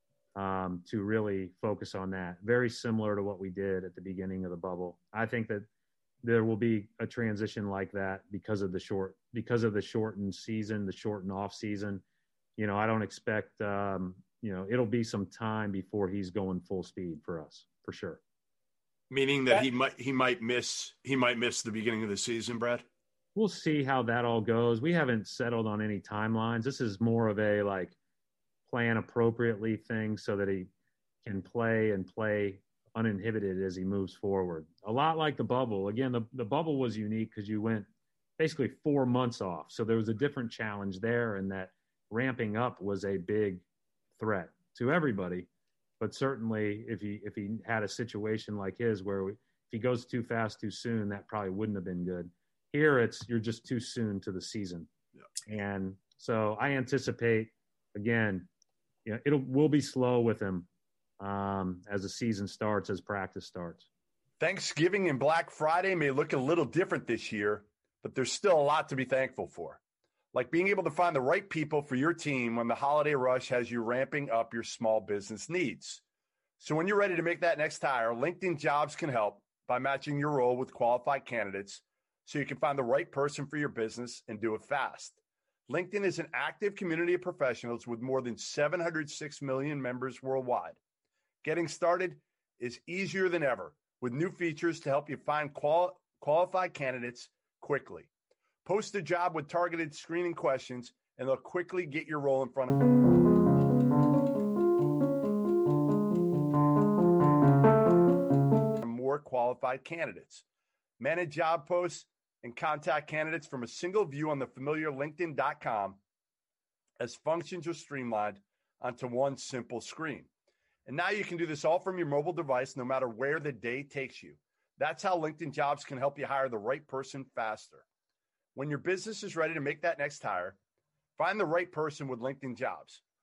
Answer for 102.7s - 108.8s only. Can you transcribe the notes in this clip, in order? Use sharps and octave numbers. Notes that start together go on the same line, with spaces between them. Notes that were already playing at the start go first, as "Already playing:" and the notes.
Already playing: C#3
B3
F2
G#3
C#3
B3
D3
C#4
G#3
F4
D3
C#4
G#3
F4
D3
G#3
F3
D3
D3
G#3
F3
D3
C#3
A3
F3
C#4
C#3
A3